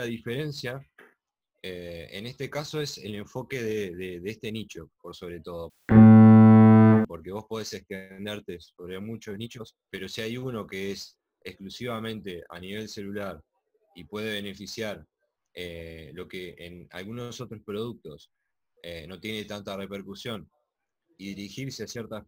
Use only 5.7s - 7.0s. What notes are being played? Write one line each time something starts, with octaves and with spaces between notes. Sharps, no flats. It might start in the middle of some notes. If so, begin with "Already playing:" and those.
A2